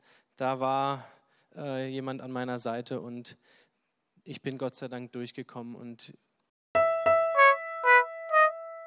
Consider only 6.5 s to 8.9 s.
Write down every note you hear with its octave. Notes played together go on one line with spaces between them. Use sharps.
E5
E5
C#5
B4
D#5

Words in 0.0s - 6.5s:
da war äh, jemand an meiner Seite und ich bin Gott sei Dank durchgekommen und